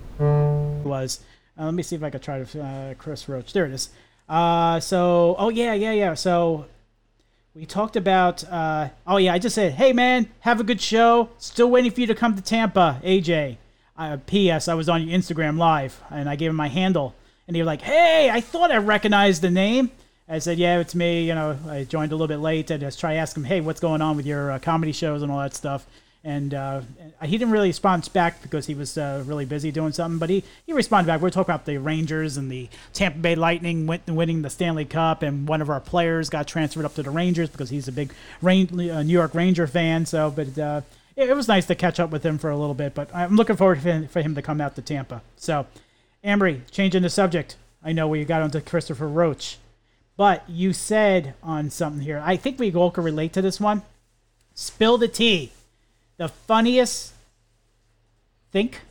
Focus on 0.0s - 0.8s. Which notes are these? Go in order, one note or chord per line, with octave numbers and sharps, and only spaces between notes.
D3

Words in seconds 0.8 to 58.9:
was. Uh, let me see if I could try to uh, Chris Roach. There it is. Uh, so oh yeah, yeah, yeah. So we talked about. Uh, oh yeah, I just said, hey man, have a good show. Still waiting for you to come to Tampa, AJ. Uh, P.S. I was on your Instagram live and I gave him my handle, and he was like, hey, I thought I recognized the name. I said, yeah, it's me. You know, I joined a little bit late. I just try to ask him, hey, what's going on with your uh, comedy shows and all that stuff. And uh, he didn't really respond back because he was uh, really busy doing something. But he, he responded back. We are talking about the Rangers and the Tampa Bay Lightning winning the Stanley Cup, and one of our players got transferred up to the Rangers because he's a big Rain, uh, New York Ranger fan. So, but uh, it, it, was nice to catch up with him for a little bit. But I'm looking forward for him, for him to come out to Tampa. So, Ambry, changing the subject. I know we got onto Christopher Roach. But you said on something here, I think we all can relate to this one. Spill the tea. The funniest think.